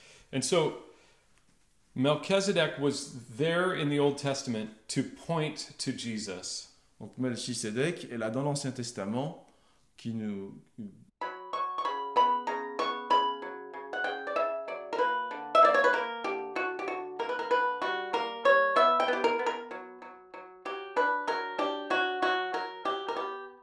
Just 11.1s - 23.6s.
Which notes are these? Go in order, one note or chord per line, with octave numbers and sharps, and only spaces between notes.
F#3 B5
F#3 C#6
C#6
C#3 B5
B3 B5
C#3 A#5
B3 C#6
C#3 B5
F#3
C#3
F#5
C#3 G5
D5
C#3 E5
F#3 D5
A#4
A#3 B4
D3
E5
A#3 D5
C#5
B4
A#3 A#4
D3 G4
D3 F#4
G4
D3 F#4
A#3 A#4
B4
A#4
D3 B4
G3 F#4
A#3 A#4
G3 C#5
B3 E5
G5
B3 G4
A#4
B3
A#4
F#3
F#3
F#3
F#3 G4
D4 B4
F#3 A#4
D4 G4
F#3 F#4
F#3 F#4
F#3 A#4
F#3 G4
A#4
B3 G4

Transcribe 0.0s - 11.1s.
And so Melchizedek was there in the Old Testament to point to Jesus. Donc Melchizedek est là dans l'Ancien Testament qui nous,